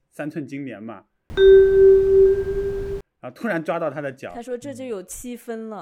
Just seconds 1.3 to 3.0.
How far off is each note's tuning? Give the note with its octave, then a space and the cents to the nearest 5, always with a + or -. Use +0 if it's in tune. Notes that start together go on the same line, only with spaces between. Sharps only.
G4 -20
G4 +15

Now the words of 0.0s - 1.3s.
三寸金莲嘛，